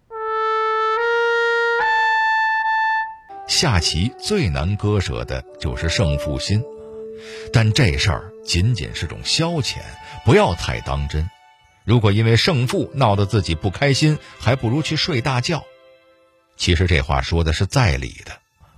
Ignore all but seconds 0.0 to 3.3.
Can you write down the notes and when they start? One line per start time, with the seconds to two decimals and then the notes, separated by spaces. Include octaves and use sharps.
0.13 A4
0.97 A#4
1.81 A5
2.64 A5